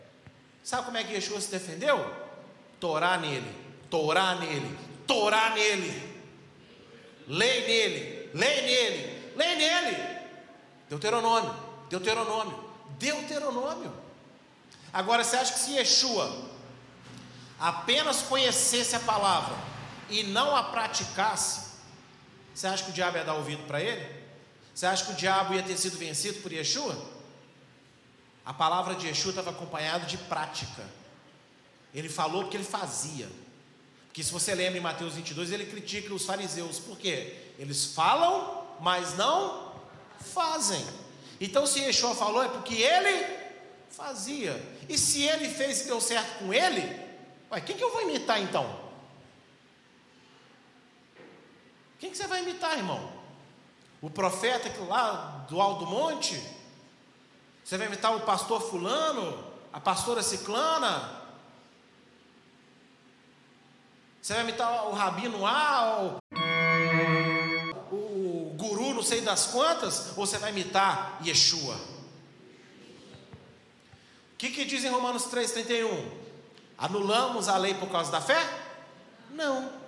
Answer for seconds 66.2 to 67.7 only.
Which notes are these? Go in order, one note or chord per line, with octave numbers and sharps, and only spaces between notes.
E3 C#6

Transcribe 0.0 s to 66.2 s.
sabe como é que Yeshua se defendeu? Torá nele, Torá nele, Torá nele, lei nele, lei nele, lei nele. Deuteronômio, Deuteronômio, Deuteronômio. Agora você acha que se Yeshua apenas conhecesse a palavra e não a praticasse, você acha que o diabo ia dar ouvido para ele? Você acha que o diabo ia ter sido vencido por Yeshua? A palavra de Yeshua estava acompanhada de prática. Ele falou porque ele fazia. Que se você lembra em Mateus 22, ele critica os fariseus. Por quê? Eles falam, mas não fazem. Então, se Yeshua falou, é porque ele fazia. E se ele fez e deu certo com ele, ué, quem que eu vou imitar então? Quem que você vai imitar, irmão? O profeta que lá do alto monte? Você vai imitar o pastor fulano? A pastora ciclana? Você vai imitar o rabino A,